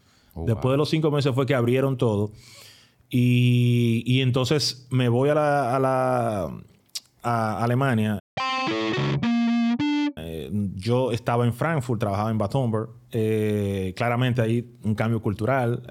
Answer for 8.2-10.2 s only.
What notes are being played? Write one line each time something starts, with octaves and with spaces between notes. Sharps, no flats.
G5 C6
E4 A4
C#2 F#4
A#3
D4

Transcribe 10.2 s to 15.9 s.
Eh, yo estaba en Frankfurt, trabajaba en Batonberg. Eh, claramente hay un cambio cultural.